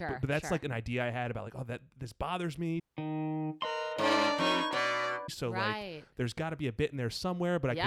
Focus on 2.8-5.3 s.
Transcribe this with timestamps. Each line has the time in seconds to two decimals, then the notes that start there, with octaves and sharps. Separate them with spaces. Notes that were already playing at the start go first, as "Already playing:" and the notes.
2.98 D#3
3.62 A#4 B4 D#5 C6
3.98 G#2 D4 D5
4.38 F2 D#4 C#6
4.73 B2 D5